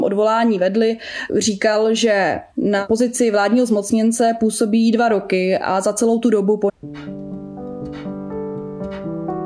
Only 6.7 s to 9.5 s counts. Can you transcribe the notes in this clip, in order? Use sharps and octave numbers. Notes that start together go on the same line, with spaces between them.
D3
G3
G3
B3
D3
G3
A4
D3
G3
E3
F#4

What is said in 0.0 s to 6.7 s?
odvolání vedli, říkal, že na pozici vládního zmocněnce působí dva roky a za celou tu dobu po